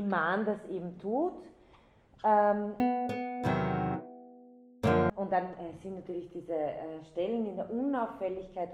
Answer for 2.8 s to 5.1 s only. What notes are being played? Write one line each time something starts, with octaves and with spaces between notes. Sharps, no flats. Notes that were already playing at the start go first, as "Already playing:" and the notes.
Already playing: B3
B3
E2 C3 D#3 F#3
F#2 D3 F3 A#3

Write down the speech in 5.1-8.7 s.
und dann äh, sind natürlich diese äh, Stellen in der Unauffälligkeit